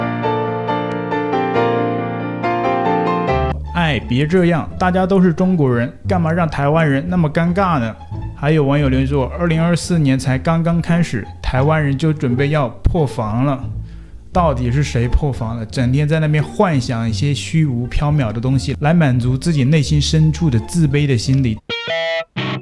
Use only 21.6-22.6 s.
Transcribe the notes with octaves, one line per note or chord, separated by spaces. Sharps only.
A#4
B4 E5
C2 F#4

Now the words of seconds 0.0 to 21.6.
哎，别这样，大家都是中国人，干嘛让台湾人那么尴尬呢？还有网友留言说，二零二四年才刚刚开始，台湾人就准备要破防了。到底是谁破防了？整天在那边幻想一些虚无缥缈的东西，来满足自己内心深处的自卑的心理。